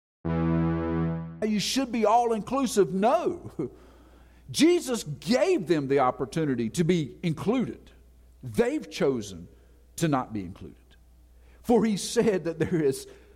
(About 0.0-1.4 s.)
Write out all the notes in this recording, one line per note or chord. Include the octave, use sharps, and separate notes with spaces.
E2 E3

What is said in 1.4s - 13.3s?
you should be all inclusive, no. Jesus gave them the opportunity to be included. They've chosen to not be included. For he said that there is